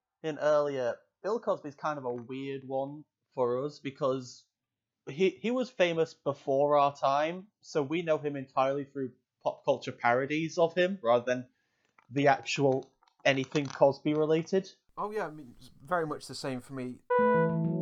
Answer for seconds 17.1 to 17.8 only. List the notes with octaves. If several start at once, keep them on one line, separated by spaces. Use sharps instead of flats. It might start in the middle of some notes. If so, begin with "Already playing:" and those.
Already playing: B4
A3
E3
E3
F#3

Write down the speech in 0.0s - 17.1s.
in earlier, Bill Cosby's kind of a weird one for us because he he was famous before our time, so we know him entirely through pop culture parodies of him rather than the actual anything Cosby related. Oh yeah, I mean, it's very much the same for me.